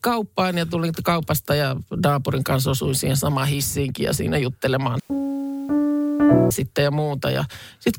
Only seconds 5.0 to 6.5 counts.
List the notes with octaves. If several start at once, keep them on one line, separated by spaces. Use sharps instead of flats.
C#4
D4
D4
B2 F#3 E4